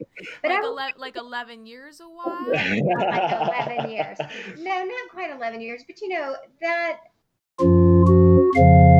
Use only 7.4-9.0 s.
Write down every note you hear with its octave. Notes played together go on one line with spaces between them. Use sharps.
F#2 F3 F4
F#4
F2 C#3 F3 F5